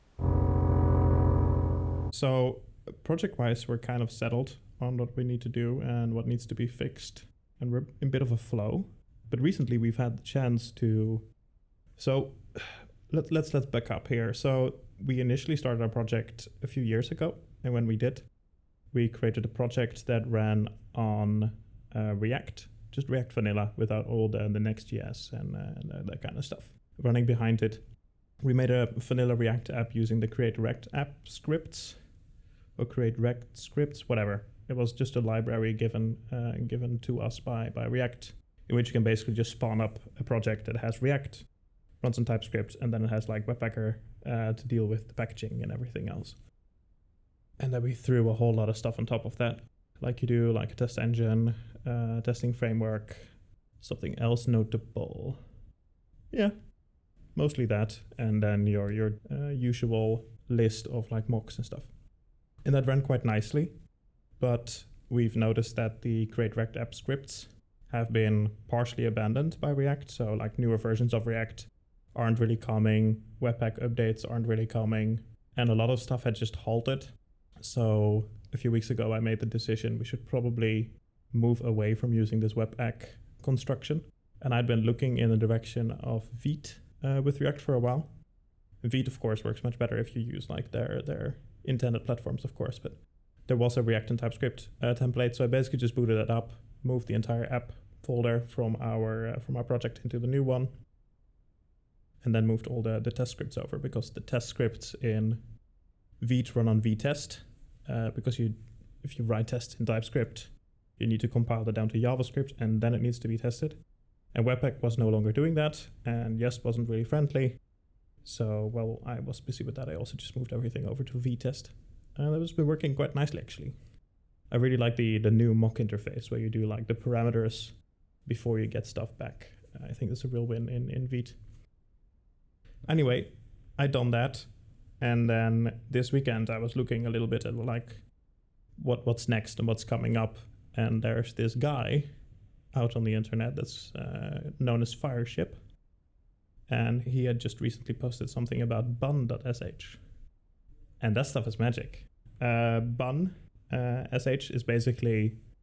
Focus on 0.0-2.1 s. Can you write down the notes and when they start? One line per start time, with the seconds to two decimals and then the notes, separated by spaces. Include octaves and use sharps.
0.19 F1 A#1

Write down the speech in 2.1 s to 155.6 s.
So, project wise, we're kind of settled on what we need to do and what needs to be fixed, and we're in a bit of a flow. But recently, we've had the chance to. So, let, let's let's back up here. So we initially started our project a few years ago, and when we did, we created a project that ran on uh, React, just React Vanilla, without all the the Next.js and, uh, and uh, that kind of stuff running behind it. We made a vanilla React app using the create React app scripts or create React scripts, whatever. It was just a library given uh, given to us by by React, in which you can basically just spawn up a project that has React, runs on TypeScript, and then it has like Webpacker uh, to deal with the packaging and everything else. And then we threw a whole lot of stuff on top of that, like you do, like a test engine, uh, testing framework, something else notable. Yeah, mostly that, and then your your uh, usual list of like mocks and stuff. And that ran quite nicely, but we've noticed that the create React app scripts have been partially abandoned by React. So like newer versions of React aren't really coming, Webpack updates aren't really coming, and a lot of stuff had just halted. So a few weeks ago, I made the decision we should probably move away from using this Webpack construction. And I'd been looking in the direction of Vite uh, with React for a while. Vite, of course, works much better if you use like their their intended platforms, of course. But there was a React and TypeScript uh, template, so I basically just booted it up, moved the entire app folder from our uh, from our project into the new one, and then moved all the the test scripts over because the test scripts in Vite run on Vitest uh, because you if you write test in TypeScript, you need to compile that down to JavaScript and then it needs to be tested. And Webpack was no longer doing that, and Jest wasn't really friendly. So, well, I was busy with that. I also just moved everything over to Vitest. And it has been working quite nicely, actually. I really like the, the new mock interface where you do like the parameters before you get stuff back. I think it's a real win in, in Vite. Anyway, I done that. And then this weekend I was looking a little bit at like what what's next and what's coming up. And there's this guy out on the internet that's uh, known as Fireship. And he had just recently posted something about bun.sh. And that stuff is magic. Uh, bun uh, sh is basically